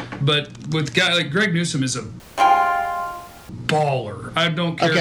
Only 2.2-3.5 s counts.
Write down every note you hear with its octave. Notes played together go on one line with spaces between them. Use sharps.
G3 G#3 F4 G5